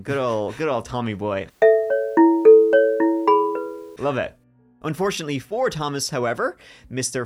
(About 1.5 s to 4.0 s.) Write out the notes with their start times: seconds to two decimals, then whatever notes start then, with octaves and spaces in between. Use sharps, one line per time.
1.62 A4 E5
1.90 C#5
2.17 E4
2.45 A4
2.73 C#5
3.00 E4
3.27 G#4 B5
3.55 B4